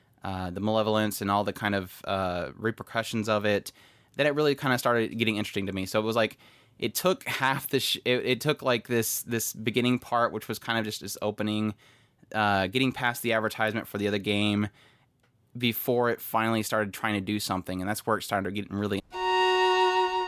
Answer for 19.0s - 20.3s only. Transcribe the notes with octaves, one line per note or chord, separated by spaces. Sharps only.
F#4 A#5